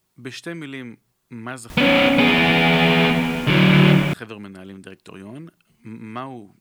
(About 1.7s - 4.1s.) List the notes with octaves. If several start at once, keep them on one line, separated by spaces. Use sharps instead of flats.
B3 C#4
B3 G#4
D3 F#3